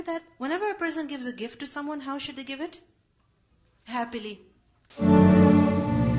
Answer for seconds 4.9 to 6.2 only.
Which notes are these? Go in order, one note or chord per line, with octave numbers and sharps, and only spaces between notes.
G1 F#2 D#3 F#3 A3 D4
C2 A#2 F3 D4